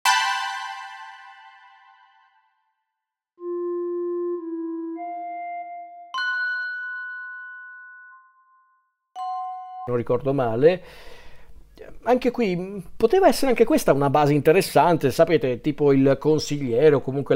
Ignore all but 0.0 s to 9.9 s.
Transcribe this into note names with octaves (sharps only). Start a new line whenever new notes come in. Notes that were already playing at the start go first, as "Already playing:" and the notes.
G5 A5 B5 C6 F#6 G6
F4
E4
F5
C6 F#6
F#5 C6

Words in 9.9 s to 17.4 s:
non ricordo male, anche qui poteva essere anche questa una base interessante, sapete, tipo il consigliere o comunque